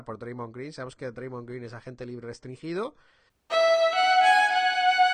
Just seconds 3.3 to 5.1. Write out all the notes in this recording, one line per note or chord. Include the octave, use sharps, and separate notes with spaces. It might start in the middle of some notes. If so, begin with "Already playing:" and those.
E5
F#5
G#5
F#5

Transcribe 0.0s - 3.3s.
por Draymond Green. Sabemos que Draymond Green es agente libre restringido.